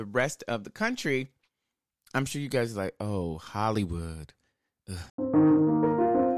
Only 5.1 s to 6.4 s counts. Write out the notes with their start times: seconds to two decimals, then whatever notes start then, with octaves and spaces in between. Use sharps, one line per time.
5.18 C4
5.33 D#3
5.51 D#3
5.67 A#3
5.83 A#4
5.98 F4
6.14 C4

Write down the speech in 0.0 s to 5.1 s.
rest of the country, I'm sure you guys are like, oh, Hollywood. Ugh,